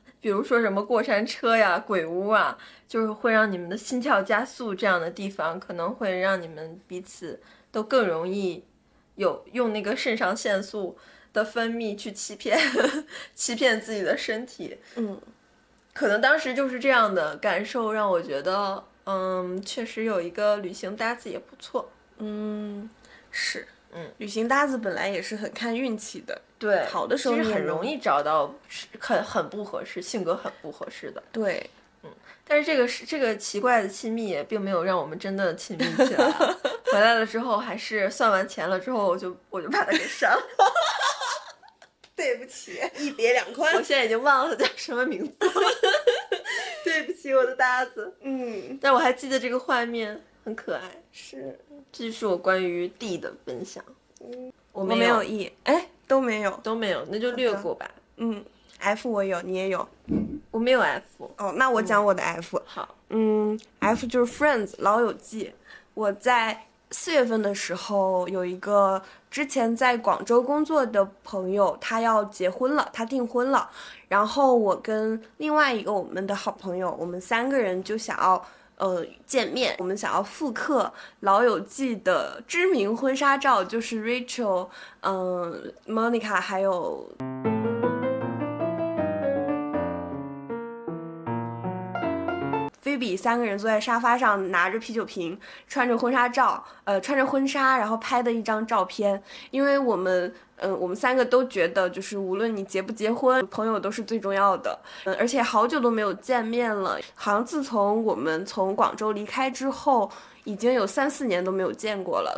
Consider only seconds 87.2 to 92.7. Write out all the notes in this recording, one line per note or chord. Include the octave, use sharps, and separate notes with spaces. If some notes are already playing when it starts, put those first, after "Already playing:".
Already playing: C3
A2 A3 A4
A#3 A#4
E3 B3 B4
C4 C5
A#2 C4 C5
D4 D5
F3 E4 E5
E4 E5
G2 D#4 D#5
C#4 C#5
D3
D4 D5
F2 D4 D5
C#3
A#3
E3
A#2
F#3
F5
F#2 E4 E5
F4 F5
C#3
A4 A5